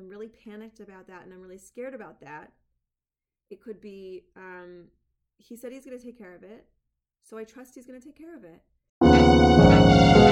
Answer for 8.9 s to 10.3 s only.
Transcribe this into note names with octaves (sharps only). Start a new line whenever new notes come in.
D#2 C#3 F3 B3 F4 F#5
F#5
A#1 G#2 D#3 G#3 C#4
F5
B2 G#3